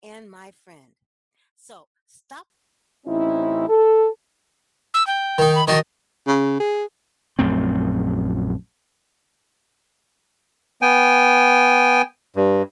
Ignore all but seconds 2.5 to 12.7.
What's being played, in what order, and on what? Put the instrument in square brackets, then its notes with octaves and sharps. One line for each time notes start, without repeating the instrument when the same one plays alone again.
[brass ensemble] A1 C4 C#4 D#4 E4
A4
[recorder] E6
G5
[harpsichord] D#3 D#4
[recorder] B5
[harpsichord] D#3 D4 F#4 [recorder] D#5
[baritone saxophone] C#3
G#4
[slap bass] A#1 F#2 A3 C4
[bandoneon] B3 G5 G#5
G2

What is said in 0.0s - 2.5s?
and my friend. So stop